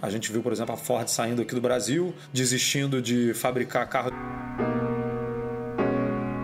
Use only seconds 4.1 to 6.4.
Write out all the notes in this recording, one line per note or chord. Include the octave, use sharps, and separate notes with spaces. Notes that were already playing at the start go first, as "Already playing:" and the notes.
Already playing: C#2 B2
B2 A#3 D#4
B2 G#3 C#4 F#4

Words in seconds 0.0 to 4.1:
A gente viu, por exemplo, a Ford saindo aqui do Brasil, desistindo de fabricar carro